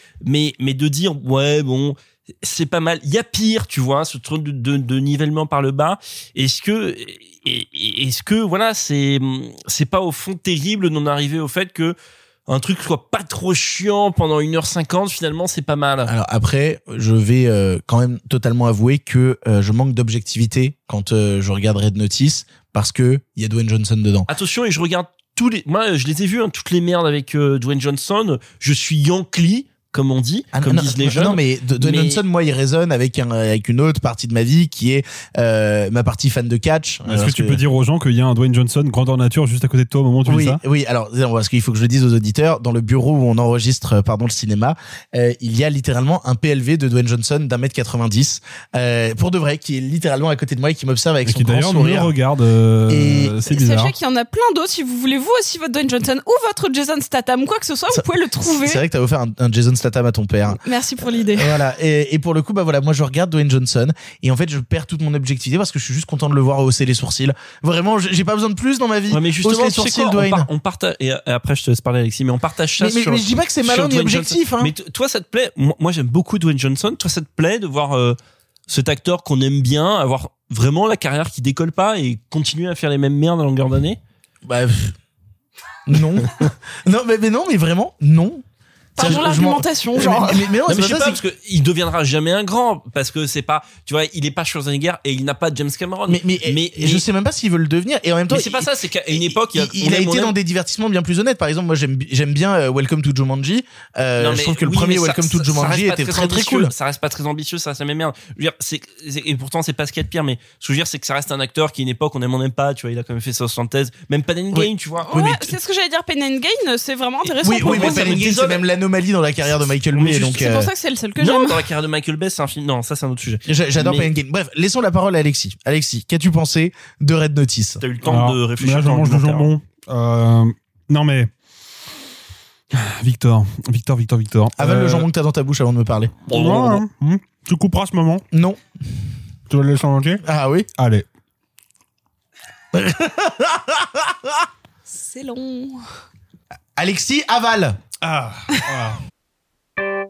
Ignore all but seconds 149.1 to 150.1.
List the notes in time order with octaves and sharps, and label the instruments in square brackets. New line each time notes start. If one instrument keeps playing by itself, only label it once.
[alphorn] G3 [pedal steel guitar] G4 C5 D5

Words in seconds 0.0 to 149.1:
Mais, mais de dire, ouais, bon, c'est pas mal. Il y a pire, tu vois, ce truc de, de, de nivellement par le bas. Est-ce que... Est-ce que, voilà, c'est c'est pas au fond terrible d'en arriver au fait que un truc soit pas trop chiant pendant 1h50, finalement, c'est pas mal? Alors après, je vais euh, quand même totalement avouer que euh, je manque d'objectivité quand euh, je regarde Red Notice parce que il y a Dwayne Johnson dedans. Attention, et je regarde tous les. Moi, je les ai vus, hein, toutes les merdes avec euh, Dwayne Johnson. Je suis Yankee, comme on dit, Ah, comme non, disent les non, jeunes. Non, mais D- Dwayne Mais- Johnson, moi, il résonne avec un, avec une autre partie de ma vie qui est euh, ma partie fan de catch. Est-ce que tu peux dire aux gens qu'il y a un Dwayne Johnson grandeur nature juste à côté de toi au moment où tu oui, dis ça oui. Alors, parce qu'il faut que je le dise aux auditeurs, dans le bureau où on enregistre, euh, pardon, le cinéma, euh, il y a littéralement un PLV de Dwayne Johnson d'un mètre 90, euh, pour de vrai, qui est littéralement à côté de moi et qui m'observe avec Et son qui grand d'ailleurs me sourire. regarde. euh, Et- c'est bizarre. Sachez qu'il y en a plein d'autres. Si vous voulez vous aussi votre Dwayne Johnson ou votre Jason Statham, quoi que ce soit, vous pouvez le trouver. C'est vrai que t'as offert un, un Jason Statham à ton père. Merci pour l'idée. Voilà. Et, et pour le coup, bah voilà, moi je regarde Dwayne Johnson et en fait je perds toute mon objectivité parce que je suis juste content de le voir hausser les sourcils. Vraiment, j'ai pas besoin de plus dans ma vie. Ouais, mais justement, les sourcils, quoi, on, Dwayne. par- on partage et, et après je te laisse parler Alexis, mais on partage ça Mais- mais- sur. mais je dis pas que c'est malin ni objectif, Johnson. hein. Mais toi, ça te plaît? Moi, moi, j'aime beaucoup Dwayne Johnson. Toi, ça te plaît de voir euh, cet acteur qu'on aime bien avoir vraiment la carrière qui décolle pas et continuer à faire les mêmes merdes à longueur d'année? Bah, non. non, mais, mais non, mais vraiment, non. Pardon l'argumentation, m'en- genre. Mais, mais- mais non, Non, c'est mais je sais ça, pas, c'est parce que il deviendra jamais un grand, parce que c'est pas, tu vois, il est pas Schwarzenegger et il n'a pas James Cameron. Mais, mais, et je sais même pas s'il veut le devenir. Et en même temps, mais c'est pas ça, c'est qu'à une époque, il, y a- il, il été dans des divertissements bien plus honnêtes. Par exemple, moi j'aime j'aime bien euh, Welcome to Jumanji. Euh, Non, je mais trouve que le oui, premier mais ça- Welcome to ça- Jumanji était très très cool. Ça reste pas très ambitieux, ça, ça m'émerde. Je veux dire, c'est, et pourtant c'est pas ce qu'il y a de pire, mais ce que je veux dire, c'est que ça reste un acteur qui, à une époque, on aime, on n'aime pas, tu vois, il a quand même fait 76, même pas d'endgame, tu vois. Ouais, c'est ce que j'allais dire. Pen and Gain, c'est vraiment intéressant. Oui, oui, mais Pen and Gain, c'est même dans la carrière de Michael Bay. Donc, C'est euh, pour ça que c'est le seul que non, j'aime. dans la carrière de Michael Bay, c'est un film, non, ça c'est un autre sujet. j'a- j'adore and Gain. Bref, laissons la parole à Alexis. Alexis, qu'as-tu pensé de Red Notice? T'as eu le temps Alors, de réfléchir. Là, je mange le jambon. Euh, non, mais. Victor, Victor, Victor, Victor. Avale le Euh, jambon que t'as dans ta bouche avant de me parler. Ouais, hein. Hmm. Tu couperas ce moment Non. Tu vas le laisser en entier? Ah oui Allez. C'est long. Alexis, avale Ah, ah.